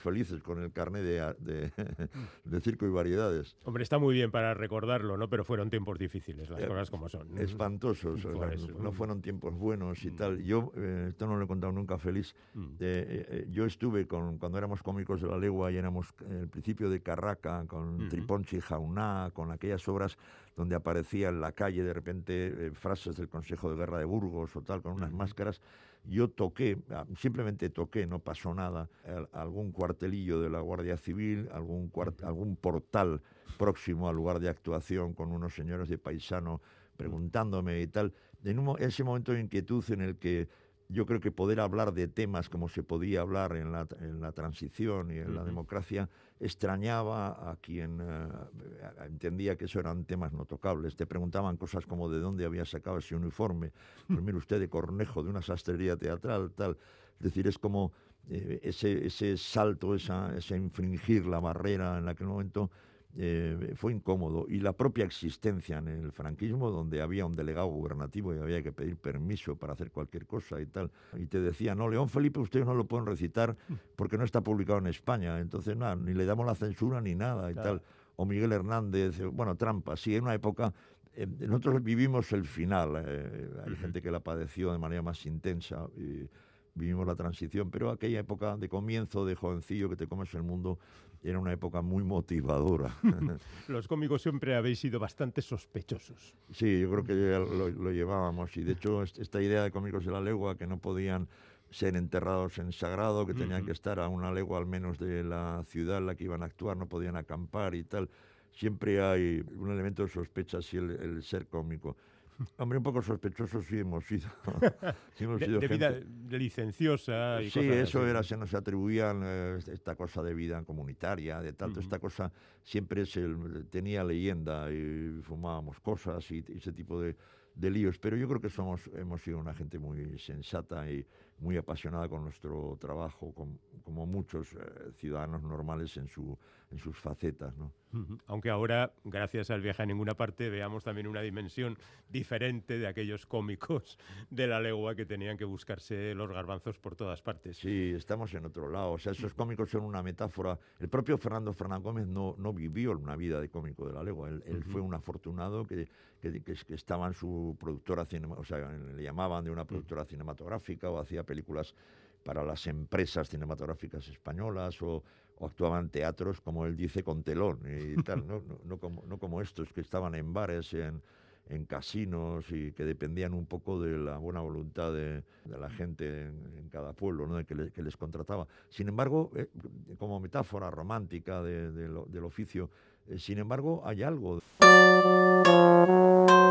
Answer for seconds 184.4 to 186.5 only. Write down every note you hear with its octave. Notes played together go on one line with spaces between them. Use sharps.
F#3 D5
F#3
F3 C#5
F#3
C5